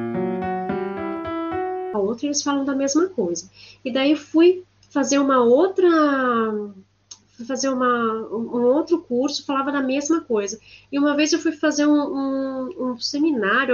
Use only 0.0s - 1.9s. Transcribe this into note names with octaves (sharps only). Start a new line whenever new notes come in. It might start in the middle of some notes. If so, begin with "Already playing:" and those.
Already playing: A#2
F#3
F#4
G3
E4
E4
F#4